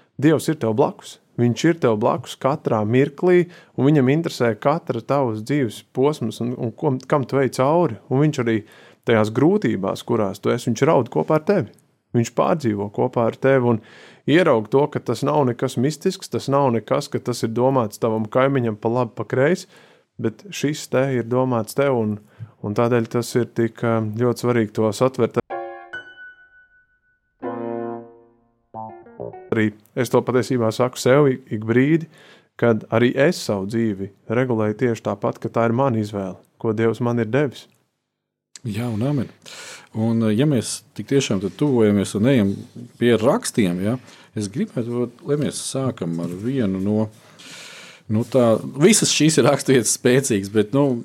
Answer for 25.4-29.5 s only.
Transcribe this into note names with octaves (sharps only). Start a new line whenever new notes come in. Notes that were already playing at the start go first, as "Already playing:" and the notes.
F4 C#5 G5
F#6
A#2 C4 F4 B4
A2
F4
A#3
A#1
F#4